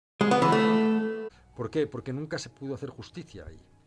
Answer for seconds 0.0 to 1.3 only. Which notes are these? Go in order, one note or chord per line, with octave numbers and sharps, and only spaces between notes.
G#3
B3
E3
A3